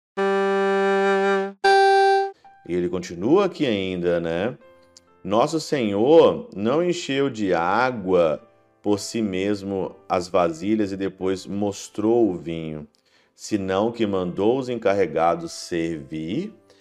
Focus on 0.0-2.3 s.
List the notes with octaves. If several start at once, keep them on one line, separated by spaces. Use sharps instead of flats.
G3
G4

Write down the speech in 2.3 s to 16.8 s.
E ele continua aqui ainda, né? Nosso Senhor não encheu de água por si mesmo as vasilhas e depois mostrou o vinho, senão que mandou os encarregados servir